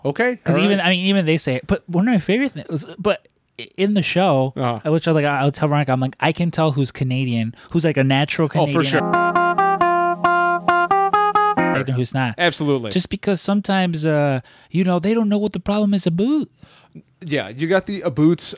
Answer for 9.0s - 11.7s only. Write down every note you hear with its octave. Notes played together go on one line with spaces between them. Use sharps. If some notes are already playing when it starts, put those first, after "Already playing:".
Already playing: F3 G#3 C4
F4
F4
G4
F4
F4
F4
G4
G#4
G#4
F3 C4 D#4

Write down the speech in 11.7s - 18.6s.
actor, who's not. Absolutely. Just because sometimes uh you know they don't know what the problem is about. yeah, you got the uh, boots.